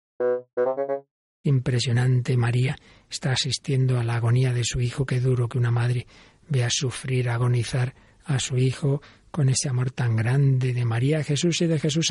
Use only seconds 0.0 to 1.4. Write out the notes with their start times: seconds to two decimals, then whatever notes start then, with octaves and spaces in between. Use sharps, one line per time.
0.20 B2
0.57 B2
0.66 C3
0.77 C#3
0.89 C#3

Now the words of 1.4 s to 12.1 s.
impresionante, María está asistiendo a la agonía de su hijo, qué duro que una madre vea sufrir, agonizar a su hijo con ese amor tan grande de María a Jesús y de Jesús